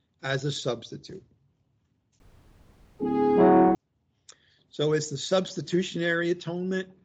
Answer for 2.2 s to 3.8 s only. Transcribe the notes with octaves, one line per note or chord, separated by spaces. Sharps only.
D1 G#4
F#3 G#3 E4 C#5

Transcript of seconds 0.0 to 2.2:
as a substitute.